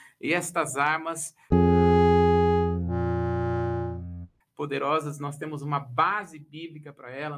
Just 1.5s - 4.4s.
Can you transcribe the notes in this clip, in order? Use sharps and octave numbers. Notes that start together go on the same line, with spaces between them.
F2 G#4
A#2